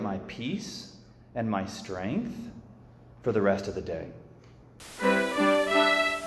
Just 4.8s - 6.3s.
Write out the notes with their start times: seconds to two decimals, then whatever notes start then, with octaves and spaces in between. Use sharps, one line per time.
5.02 G3 C4 E4 B4
5.35 G3 D4 D5
5.70 G3 D4 E5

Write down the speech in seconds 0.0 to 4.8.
my peace and my strength for the rest of the day.